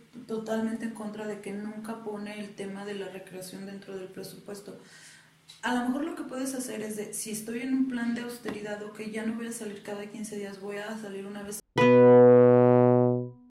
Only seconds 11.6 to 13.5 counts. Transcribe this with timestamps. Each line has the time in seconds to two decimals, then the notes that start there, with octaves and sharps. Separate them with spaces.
11.78 B2 B3 B4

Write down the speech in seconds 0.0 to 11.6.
totalmente en contra de que nunca pone el tema de la recreación dentro del presupuesto. A lo mejor lo que puedes hacer es de, si estoy en un plan de austeridad, ok, ya no voy a salir cada 15 días, voy a salir una vez